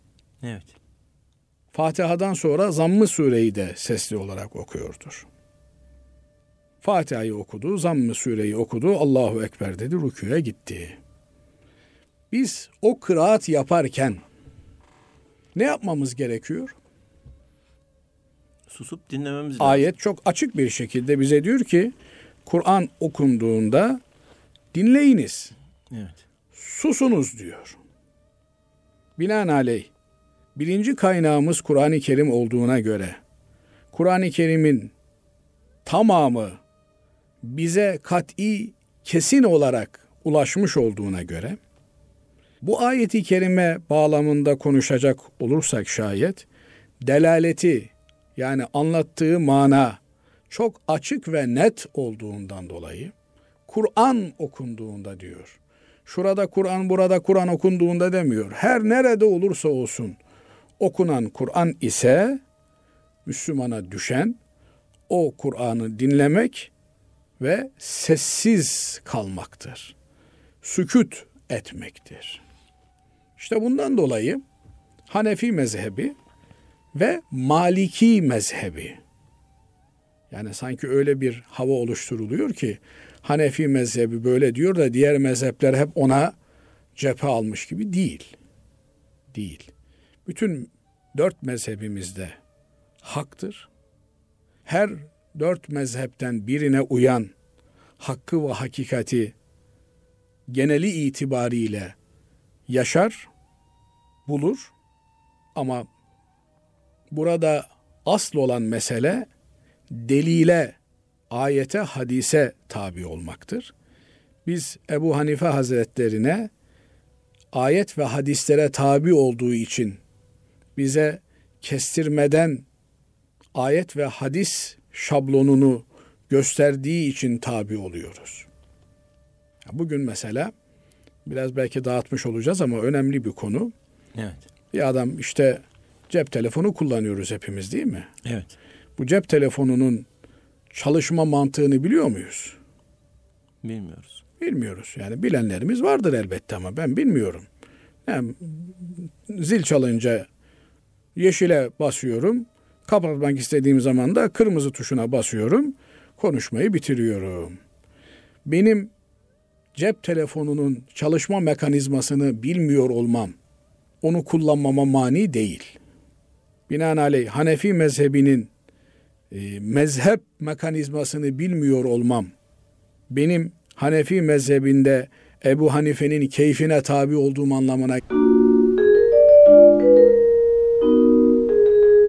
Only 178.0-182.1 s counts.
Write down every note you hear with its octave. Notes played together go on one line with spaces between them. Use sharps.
A#3 D4 F4 F#4
G#4
A#4
D5
D5
G#3 D4 F4 D5
B4
A#4
B3 D#4 F#4
G#4
G#4
G#4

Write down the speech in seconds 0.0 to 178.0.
Evet. Fatiha'dan sonra Zamm-ı Sure'yi de sesli olarak okuyordur. Fatiha'yı okudu, Zamm-ı Sure'yi okudu, Allahu Ekber dedi, rüküye gitti. Biz o kıraat yaparken ne yapmamız gerekiyor? Susup dinlememiz lazım. Ayet çok açık bir şekilde bize diyor ki Kur'an okunduğunda dinleyiniz. Evet. Susunuz diyor. Binaenaleyh birinci kaynağımız Kur'an-ı Kerim olduğuna göre Kur'an-ı Kerim'in tamamı bize kat'i kesin olarak ulaşmış olduğuna göre bu ayeti kerime bağlamında konuşacak olursak şayet delaleti yani anlattığı mana çok açık ve net olduğundan dolayı Kur'an okunduğunda diyor. Şurada Kur'an, burada Kur'an okunduğunda demiyor. Her nerede olursa olsun okunan Kur'an ise Müslümana düşen o Kur'an'ı dinlemek ve sessiz kalmaktır. Sükut etmektir. İşte bundan dolayı Hanefi mezhebi ve Maliki mezhebi yani sanki öyle bir hava oluşturuluyor ki Hanefi mezhebi böyle diyor da diğer mezhepler hep ona cephe almış gibi değil. Değil. Bütün dört mezhebimizde haktır. Her dört mezhepten birine uyan hakkı ve hakikati geneli itibariyle yaşar, bulur ama burada asıl olan mesele delile, ayete, hadise tabi olmaktır. Biz Ebu Hanife Hazretlerine ayet ve hadislere tabi olduğu için bize kestirmeden ayet ve hadis şablonunu gösterdiği için tabi oluyoruz. Bugün mesela biraz belki dağıtmış olacağız ama önemli bir konu. Evet. Bir adam işte cep telefonu kullanıyoruz hepimiz değil mi? Evet. Bu cep telefonunun çalışma mantığını biliyor muyuz? Bilmiyoruz. Bilmiyoruz. Yani bilenlerimiz vardır elbette ama ben bilmiyorum. Yani zil çalınca yeşile basıyorum. Kapatmak istediğim zaman da kırmızı tuşuna basıyorum. Konuşmayı bitiriyorum. Benim cep telefonunun çalışma mekanizmasını bilmiyor olmam, onu kullanmama mani değil. Binaenaleyh Hanefi mezhebinin e, mezhep mekanizmasını bilmiyor olmam, benim Hanefi mezhebinde Ebu Hanife'nin keyfine tabi olduğum anlamına